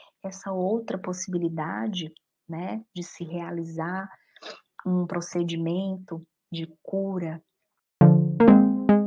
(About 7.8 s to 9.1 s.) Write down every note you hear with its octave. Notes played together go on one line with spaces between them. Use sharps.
D3 F3
A#3
G#3 C4
G#3